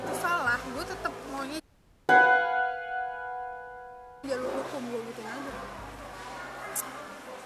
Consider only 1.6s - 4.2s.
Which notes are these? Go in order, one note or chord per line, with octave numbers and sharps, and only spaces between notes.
B4 F5 F#5 G#5